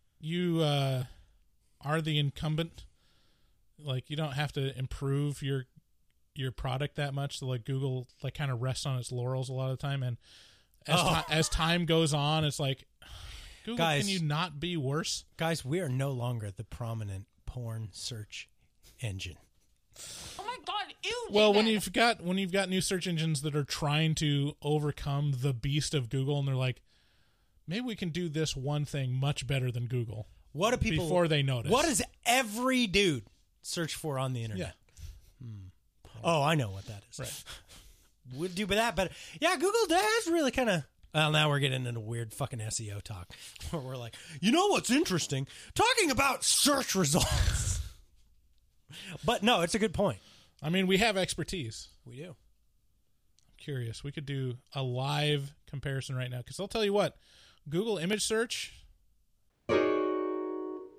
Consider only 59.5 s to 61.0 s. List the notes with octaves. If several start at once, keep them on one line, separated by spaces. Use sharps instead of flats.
D#4 F#4 G#4 A#4 C#5 D5